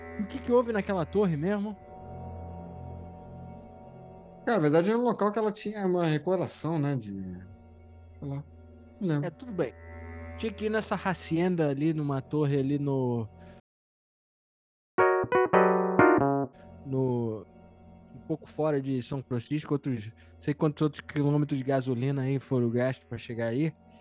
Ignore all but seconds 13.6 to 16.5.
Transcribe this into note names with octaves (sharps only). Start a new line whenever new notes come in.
F#4 A#4 C#5 D#5
F#4 B4
F#3 G4 A4 B4 D5 D#5
D4 D#4 F4 F#4 A#4
C#3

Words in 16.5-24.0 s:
no um pouco fora de São Francisco, outros. sei quantos outros quilômetros de gasolina aí foram gastos para chegar aí.